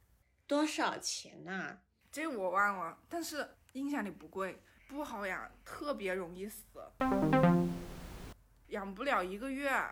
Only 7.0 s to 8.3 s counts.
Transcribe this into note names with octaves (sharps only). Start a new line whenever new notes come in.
C4
G3
D#3
C4
F3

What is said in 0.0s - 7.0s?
多少钱呢？这我忘了，但是印象里不贵，不好养，特别容易死。